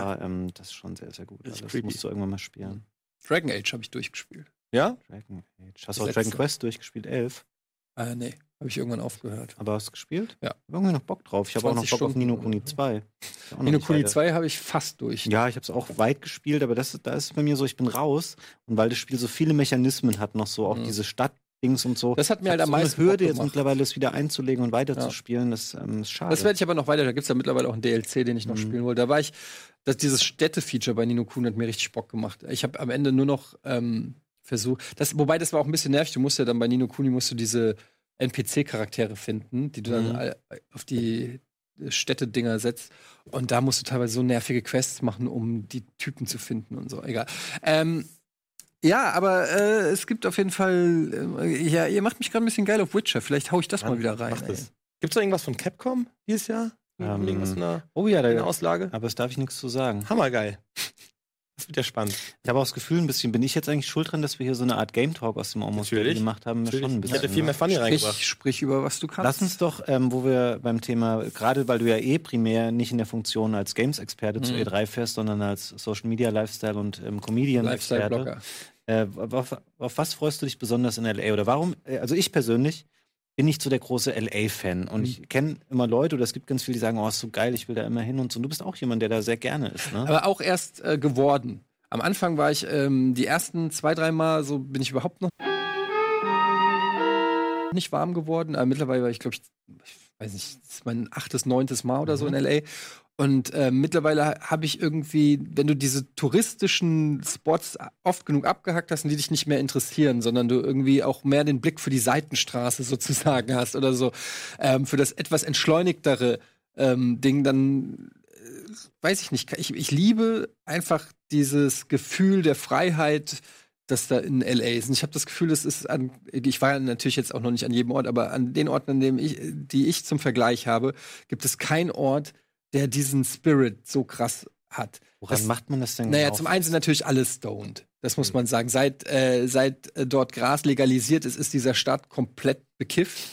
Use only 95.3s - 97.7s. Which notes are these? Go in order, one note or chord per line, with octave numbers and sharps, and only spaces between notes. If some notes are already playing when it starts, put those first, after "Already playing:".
G4 G#5
A4 D#6
G3 A#5
E4 A#4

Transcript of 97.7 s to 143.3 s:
nicht warm geworden. Aber mittlerweile war ich, glaube ich, weiß nicht, das ist mein achtes, neuntes Mal oder so in LA. Und äh, mittlerweile habe ich irgendwie, wenn du diese touristischen Spots oft genug abgehackt hast, und die dich nicht mehr interessieren, sondern du irgendwie auch mehr den Blick für die Seitenstraße sozusagen hast oder so, ähm, für das etwas entschleunigtere ähm, Ding, dann äh, weiß ich nicht. Ich, ich liebe einfach dieses Gefühl der Freiheit, das da in LA ist. Und ich habe das Gefühl, das ist an, ich war ja natürlich jetzt auch noch nicht an jedem Ort, aber an den Orten, an denen ich, die ich zum Vergleich habe, gibt es keinen Ort, der diesen Spirit so krass hat. Woran Das- macht man das denn Naja, genau zum einen sind natürlich alle stoned. Das muss man sagen. Seit, äh, seit äh, dort Gras legalisiert ist, ist dieser Stadt komplett bekifft.